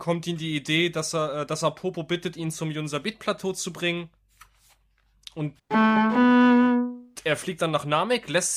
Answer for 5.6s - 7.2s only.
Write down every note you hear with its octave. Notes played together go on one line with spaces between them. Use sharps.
A3
B3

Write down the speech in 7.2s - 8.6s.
er fliegt dann nach Namek, lässt